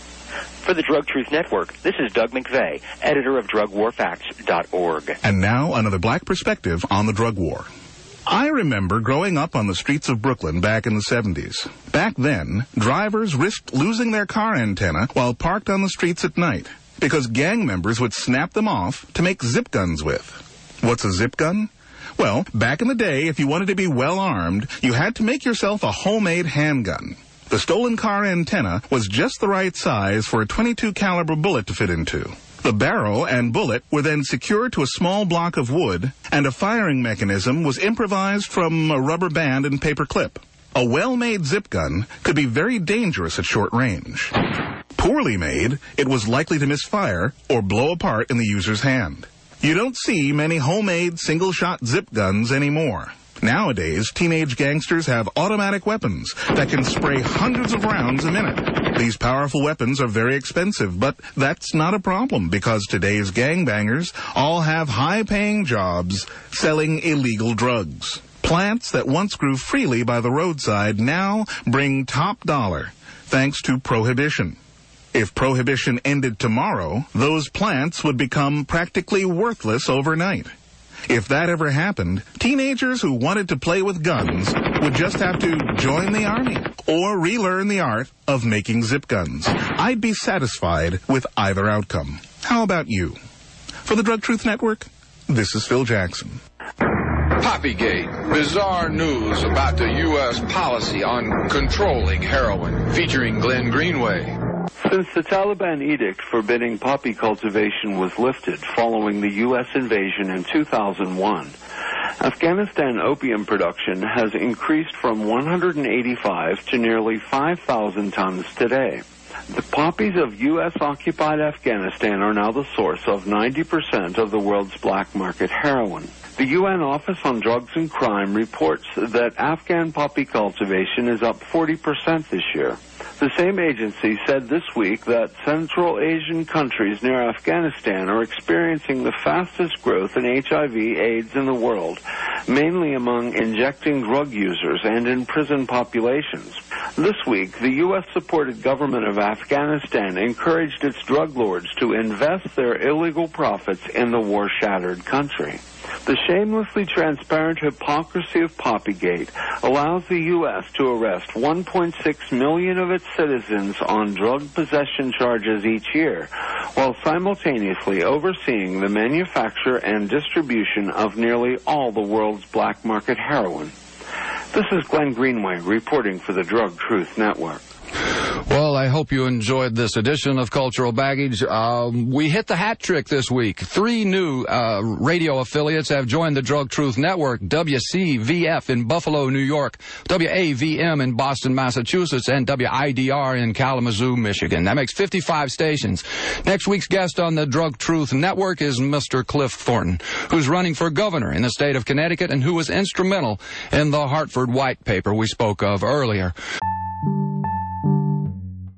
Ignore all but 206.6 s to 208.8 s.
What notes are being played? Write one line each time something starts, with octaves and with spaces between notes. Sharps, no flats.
F#2 A5
D3 G3
F#2 A5
D3 G3
F#2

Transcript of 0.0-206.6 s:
For the Drug Truth Network, this is Doug McVay, editor of DrugWarFacts.org. And now another black perspective on the drug war. I remember growing up on the streets of Brooklyn back in the 70s. Back then, drivers risked losing their car antenna while parked on the streets at night because gang members would snap them off to make zip guns with. What's a zip gun? Well, back in the day, if you wanted to be well armed, you had to make yourself a homemade handgun. The stolen car antenna was just the right size for a 22 caliber bullet to fit into. The barrel and bullet were then secured to a small block of wood, and a firing mechanism was improvised from a rubber band and paper clip. A well-made zip gun could be very dangerous at short range. Poorly made, it was likely to misfire or blow apart in the user's hand. You don't see many homemade single-shot zip guns anymore. Nowadays, teenage gangsters have automatic weapons that can spray hundreds of rounds a minute. These powerful weapons are very expensive, but that's not a problem because today's gangbangers all have high-paying jobs selling illegal drugs. Plants that once grew freely by the roadside now bring top dollar thanks to prohibition. If prohibition ended tomorrow, those plants would become practically worthless overnight. If that ever happened, teenagers who wanted to play with guns would just have to join the army or relearn the art of making zip guns. I'd be satisfied with either outcome. How about you? For the Drug Truth Network, this is Phil Jackson. Poppygate, bizarre news about the U.S. policy on controlling heroin, featuring Glenn Greenway. Since the Taliban edict forbidding poppy cultivation was lifted following the U.S. invasion in 2001, Afghanistan opium production has increased from 185 to nearly 5,000 tons today. The poppies of U.S.-occupied Afghanistan are now the source of 90% of the world's black market heroin. The UN Office on Drugs and Crime reports that Afghan poppy cultivation is up 40% this year. The same agency said this week that Central Asian countries near Afghanistan are experiencing the fastest growth in HIV AIDS in the world, mainly among injecting drug users and in prison populations. This week, the U.S.-supported government of Afghanistan encouraged its drug lords to invest their illegal profits in the war-shattered country. The shamelessly transparent hypocrisy of Poppygate allows the U.S. to arrest 1.6 million of its citizens on drug possession charges each year, while simultaneously overseeing the manufacture and distribution of nearly all the world's black market heroin. This is Glenn Greenway reporting for the Drug Truth Network. Well, I hope you enjoyed this edition of Cultural Baggage. Um, we hit the hat trick this week. Three new uh, radio affiliates have joined the Drug Truth Network. WCVF in Buffalo, New York, WAVM in Boston, Massachusetts, and WIDR in Kalamazoo, Michigan. That makes 55 stations. Next week's guest on the Drug Truth Network is Mr. Cliff Thornton, who's running for governor in the state of Connecticut and who was instrumental in the Hartford White Paper we spoke of earlier.